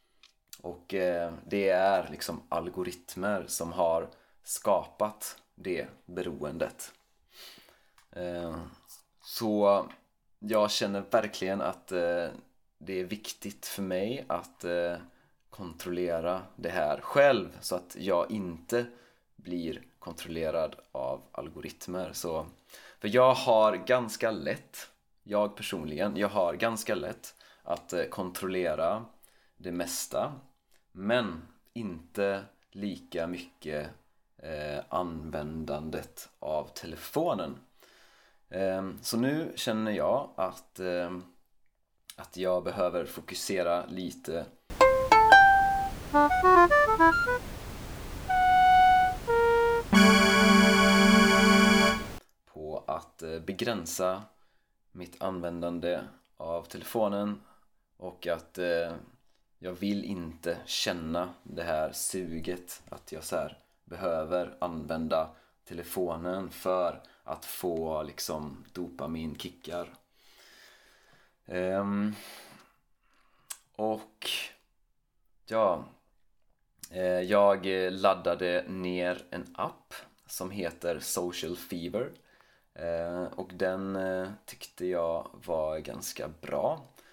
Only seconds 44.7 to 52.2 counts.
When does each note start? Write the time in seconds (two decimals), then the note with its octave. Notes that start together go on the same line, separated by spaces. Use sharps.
44.81 C5
45.12 A4
45.32 G5
46.14 D4
46.30 F#5
46.43 F#4
46.55 F4
46.71 D5
46.87 A4
46.99 E4
47.12 F6
47.27 B4
48.30 F#5
49.28 A#4
49.93 G3 A3 C#6 F#6 G#6 D7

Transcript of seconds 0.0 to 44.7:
Och eh, det är liksom algoritmer som har skapat det beroendet. Så jag känner verkligen att det är viktigt för mig att eh, kontrollera det här själv så att jag inte blir kontrollerad av algoritmer. Så, för jag har ganska lätt, jag personligen, jag har ganska lätt att eh, kontrollera det mesta men inte lika mycket eh, användandet av telefonen. Eh, så nu känner jag att, eh, att jag behöver fokusera lite